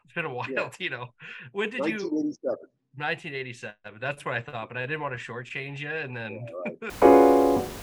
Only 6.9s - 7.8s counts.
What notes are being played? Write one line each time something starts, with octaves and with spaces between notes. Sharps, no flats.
C#4 F4 F#4 G#4 B4 D5